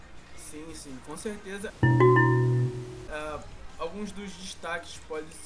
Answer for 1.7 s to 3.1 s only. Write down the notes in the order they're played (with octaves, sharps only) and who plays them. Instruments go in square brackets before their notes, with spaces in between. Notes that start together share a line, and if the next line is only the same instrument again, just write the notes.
[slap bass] B2 A3 D4 [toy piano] E4
[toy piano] F#4
E4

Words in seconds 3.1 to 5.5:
ah, alguns dos destaques pode,